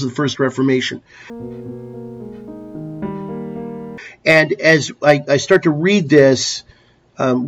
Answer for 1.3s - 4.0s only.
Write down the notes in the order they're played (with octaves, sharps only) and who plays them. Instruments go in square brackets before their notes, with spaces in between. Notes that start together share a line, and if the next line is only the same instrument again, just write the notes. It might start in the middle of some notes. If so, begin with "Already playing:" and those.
Already playing: [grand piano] A#3
B2
B2
A#3
G#3
D#4
D#3
G3
A#3
A#3